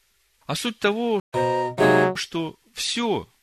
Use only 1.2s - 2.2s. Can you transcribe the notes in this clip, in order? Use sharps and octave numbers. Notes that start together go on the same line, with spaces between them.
B2 C5 A#5
C3 F#3 G#3 A#3 D#4 G#4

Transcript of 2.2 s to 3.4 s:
что все